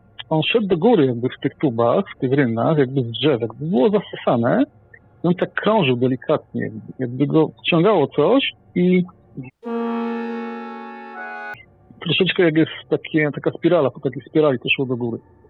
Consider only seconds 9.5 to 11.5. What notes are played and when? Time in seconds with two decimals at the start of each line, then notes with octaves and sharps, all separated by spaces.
9.64 A#3 C#4 F#4 A4
11.14 E4 G#4 C#5 F#5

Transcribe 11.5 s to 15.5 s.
troszeczkę jak jest takie, taka spirala, po takiej spirali to szło do góry.